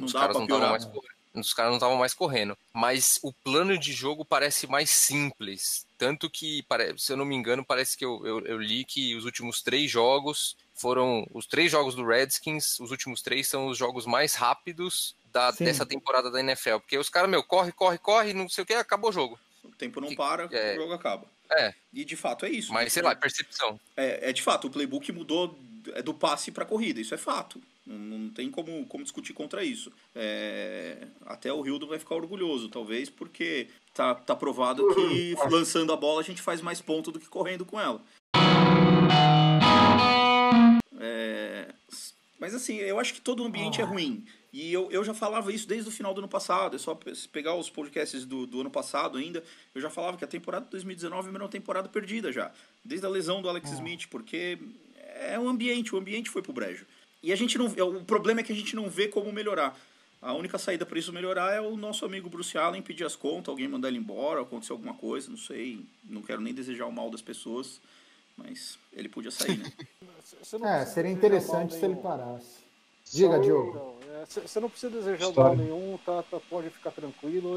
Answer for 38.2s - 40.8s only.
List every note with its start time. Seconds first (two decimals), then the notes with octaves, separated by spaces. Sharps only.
38.34 D#3 F3 F#3 B3 B4
39.10 D#3 F#5
39.61 G2 A#2 B3 D#4 G#4 B5
39.98 B3
40.52 A#3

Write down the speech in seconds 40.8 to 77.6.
É, mas assim, eu acho que todo o ambiente é ruim. E eu, eu já falava isso desde o final do ano passado. É só pegar os podcasts do, do ano passado ainda. Eu já falava que a temporada de 2019 era uma temporada perdida já. Desde a lesão do Alex Smith, porque é o ambiente, o ambiente foi pro brejo. E a gente não. O problema é que a gente não vê como melhorar. A única saída para isso melhorar é o nosso amigo Bruce Allen pedir as contas, alguém mandar ele embora, acontecer alguma coisa, não sei. Não quero nem desejar o mal das pessoas, mas ele podia sair, né? é, seria interessante se ele parasse. Diga, Diogo. Você não precisa desejar mal nenhum, tá, tá, pode ficar tranquilo.